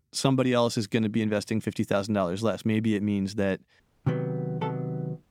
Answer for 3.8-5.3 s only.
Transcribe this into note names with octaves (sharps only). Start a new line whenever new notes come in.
C3 D#3 F#3 B3
C3 D#3 F#3 B3 A4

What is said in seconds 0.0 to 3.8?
somebody else is going to be investing $50,000 less. Maybe it means that